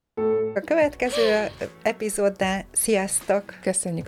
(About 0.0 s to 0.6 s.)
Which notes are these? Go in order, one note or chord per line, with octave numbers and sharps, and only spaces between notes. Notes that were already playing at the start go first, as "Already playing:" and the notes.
A2 A4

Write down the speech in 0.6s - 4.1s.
a következő epizóddal. Sziasztok! Köszönjük